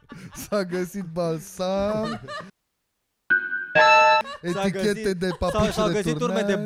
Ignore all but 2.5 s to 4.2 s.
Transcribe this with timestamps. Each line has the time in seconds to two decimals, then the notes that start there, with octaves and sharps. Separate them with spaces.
3.30 F#6 G6
3.75 D#5 A5 E6 G#6 E7